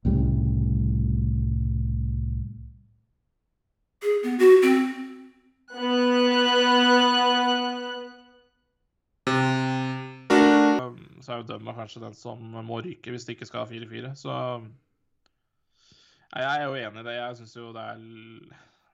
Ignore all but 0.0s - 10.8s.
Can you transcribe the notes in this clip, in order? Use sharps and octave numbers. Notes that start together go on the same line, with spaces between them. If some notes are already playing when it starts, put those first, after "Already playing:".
C2 A2 C#3 G3
G#4
B3
F#4
C4
B3 F#6
C3
A3 D4 F#4 A#4